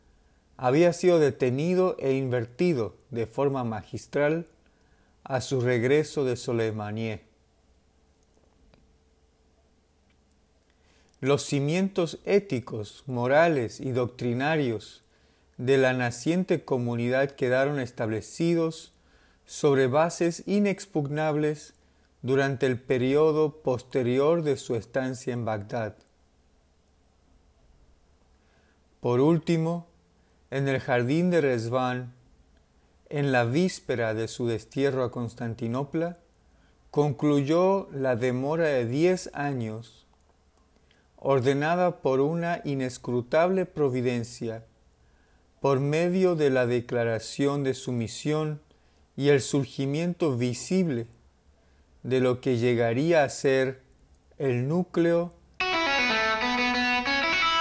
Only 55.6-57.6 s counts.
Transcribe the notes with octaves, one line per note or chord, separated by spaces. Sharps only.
F#4
E4
C#4
B3
A3
B3
B3
B3
C#4
E4
F#4
E4